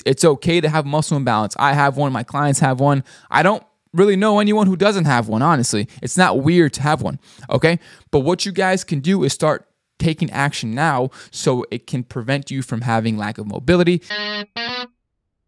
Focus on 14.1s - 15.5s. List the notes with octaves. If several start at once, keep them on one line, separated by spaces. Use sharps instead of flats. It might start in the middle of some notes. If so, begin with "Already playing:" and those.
Already playing: G#3
A#3
B3